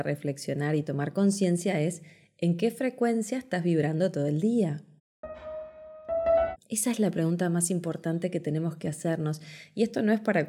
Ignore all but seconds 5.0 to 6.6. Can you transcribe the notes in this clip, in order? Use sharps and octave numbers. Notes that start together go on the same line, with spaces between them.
D#5
E5
E5
F#5